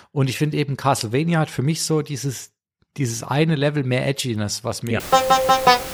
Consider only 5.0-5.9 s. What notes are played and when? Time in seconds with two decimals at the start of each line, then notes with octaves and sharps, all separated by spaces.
5.12 C4
5.30 C4
5.49 C4
5.67 B3